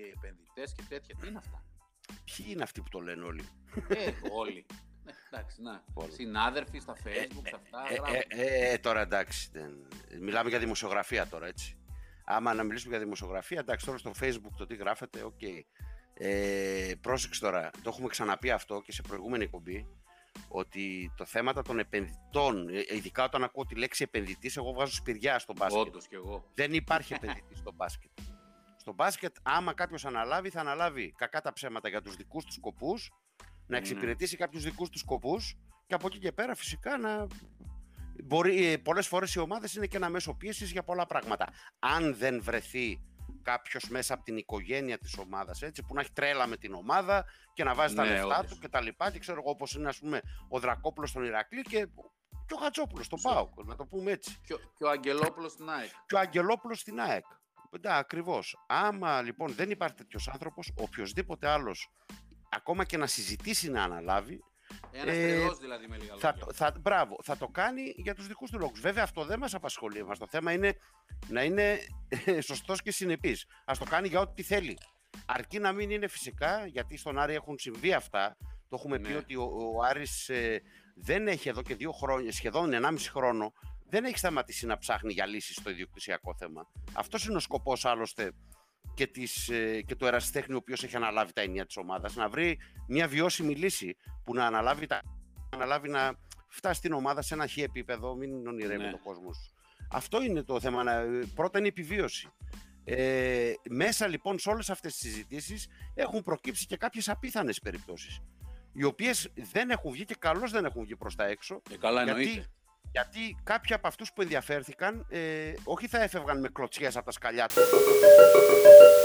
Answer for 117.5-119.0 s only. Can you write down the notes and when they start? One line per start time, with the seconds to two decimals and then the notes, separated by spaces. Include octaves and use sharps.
117.57 B4
117.73 G#4
117.87 G#4
118.03 D5
118.18 B4
118.35 G#4
118.49 G#4
118.65 D5
118.80 B4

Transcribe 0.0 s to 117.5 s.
επενδυτές και τέτοια. Τι είναι αυτά; Ποιοι είναι αυτοί που το λένε όλοι; Ε, όλοι. Ναι, εντάξει, να. Συνάδελφοι στα facebook, στα αυτά. Ε, ε, ε, τώρα εντάξει. Μιλάμε για δημοσιογραφία τώρα, έτσι. Άμα να μιλήσουμε για δημοσιογραφία, εντάξει, τώρα στο facebook το τι γράφεται, OK. Okay. Ε, πρόσεξε τώρα, το έχουμε ξαναπεί αυτό και σε προηγούμενη εκπομπή, ότι το θέματα των επενδυτών, ειδικά όταν ακούω τη λέξη επενδυτής, εγώ βγάζω σπηριά στο μπάσκετ. Όντως και εγώ. Δεν υπάρχει επενδυτή στο μπάσκετ. Στο μπάσκετ, άμα κάποιος αναλάβει, θα αναλάβει κακά τα ψέματα για τους δικούς τους σκοπούς να εξυπηρετήσει mm. κάποιους δικούς τους σκοπούς και από εκεί και πέρα φυσικά να... Μπορεί, ε, πολλές φορές οι ομάδες είναι και ένα μέσο πίεσης για πολλά πράγματα. Αν δεν βρεθεί κάποιος μέσα από την οικογένεια της ομάδας έτσι, που να έχει τρέλα με την ομάδα και να βάζει τα ναι, λεφτά του και τα λοιπά και ξέρω εγώ όπως είναι ας πούμε ο Δρακόπουλος στον Ηρακλή και και ο Χατζόπουλος στον ΠΑΟΚ, να το πούμε έτσι. Και, και ο Αγγελόπουλος στην ΑΕΚ. Και ο Αγγελόπουλος στην ΑΕΚ. Ναι, ακριβώς. Άμα λοιπόν δεν υπάρχει τέτοιος άνθρωπος, οποιοδήποτε άλλος ακόμα και να συζητήσει να αναλάβει. Ένας ε, δηλαδή με λίγα θα, θα, μπράβο, θα το κάνει για τους δικούς του λόγους. Βέβαια αυτό δεν μας απασχολεί. Μας το θέμα είναι να είναι σωστός και συνεπής. Ας το κάνει για ό,τι θέλει. Αρκεί να μην είναι φυσικά, γιατί στον Άρη έχουν συμβεί αυτά. Το έχουμε πει ναι. ότι ο, ο Άρης ε, δεν έχει εδώ και δύο χρόνια, σχεδόν 1,5 χρόνο, δεν έχει σταματήσει να ψάχνει για λύσεις στο ιδιοκτησιακό θέμα. Αυτός είναι ο σκοπός άλλωστε και, της, ε, και το ερασιτέχνη ο οποίος έχει αναλάβει τα ενία της ομάδας να βρει μια βιώσιμη λύση που να αναλάβει, τα, αναλάβει να φτάσει την ομάδα σε ένα χι επίπεδο, μην ονειρεύει ναι. το κόσμος Αυτό είναι το θέμα. Πρώτα είναι η επιβίωση. Ε, μέσα λοιπόν σε όλες αυτές τις συζητήσεις έχουν προκύψει και κάποιες απίθανες περιπτώσεις οι οποίες δεν έχουν βγει και καλώς δεν έχουν βγει προς τα έξω και καλά γιατί, γιατί κάποιοι από αυτούς που ενδιαφέρθηκαν ε, όχι θα έφευγαν με κλωτσιές από τα σκαλιά